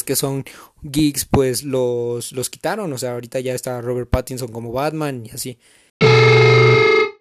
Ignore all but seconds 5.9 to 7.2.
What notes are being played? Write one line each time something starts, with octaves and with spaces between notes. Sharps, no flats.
B2 G#4 A4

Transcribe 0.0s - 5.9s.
que son geeks, pues los, los quitaron, o sea, ahorita ya está Robert Pattinson como Batman y así.